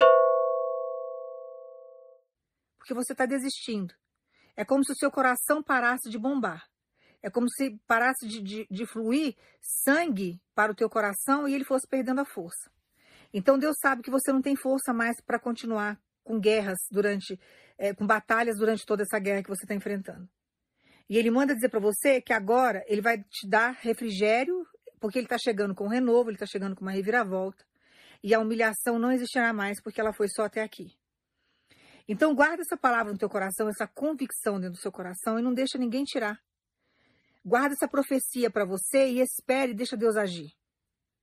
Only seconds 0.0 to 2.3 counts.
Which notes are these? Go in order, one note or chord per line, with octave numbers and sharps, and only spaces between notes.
B4 C5 E5 C#6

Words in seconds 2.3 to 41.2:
Porque você está desistindo. É como se o seu coração parasse de bombar. É como se parasse de, de, de fluir sangue para o teu coração e ele fosse perdendo a força. Então Deus sabe que você não tem força mais para continuar com guerras durante, é, com batalhas durante toda essa guerra que você está enfrentando. E ele manda dizer para você que agora ele vai te dar refrigério porque ele está chegando com um renovo, ele está chegando com uma reviravolta. E a humilhação não existirá mais, porque ela foi só até aqui. Então guarda essa palavra no teu coração, essa convicção dentro do seu coração e não deixa ninguém tirar. Guarda essa profecia para você e espere deixa Deus agir.